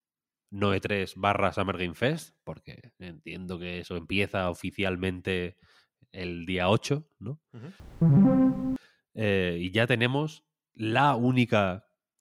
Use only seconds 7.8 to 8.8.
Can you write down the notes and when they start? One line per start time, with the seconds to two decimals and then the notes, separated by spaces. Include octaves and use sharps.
8.01 E3
8.09 C#3
8.17 G3
8.25 C4